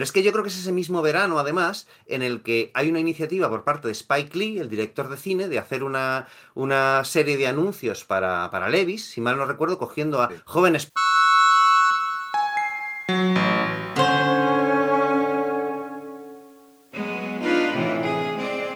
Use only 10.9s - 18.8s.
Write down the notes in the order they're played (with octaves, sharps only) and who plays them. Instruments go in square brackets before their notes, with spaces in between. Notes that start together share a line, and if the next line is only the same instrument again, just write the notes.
[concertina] C#6 E6 F#6
[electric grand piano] G#5
C7
F#3
A1
[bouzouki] D3 C5 [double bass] C#4
[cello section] F#3 G#3 B3
D4 D#4 F4 B4
A2 C3 E3
G#4
G#3 C4 D5